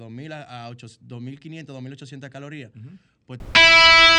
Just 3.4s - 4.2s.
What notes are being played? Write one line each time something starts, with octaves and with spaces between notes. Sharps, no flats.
E4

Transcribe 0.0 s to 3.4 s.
2.000 a 2.500, 2.800 calorías, pues